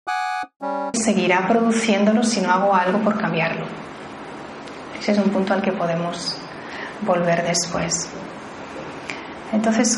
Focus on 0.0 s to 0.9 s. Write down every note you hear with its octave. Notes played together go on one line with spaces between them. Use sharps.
F#5 G#5 D6 D#6 F#6
G3 C#4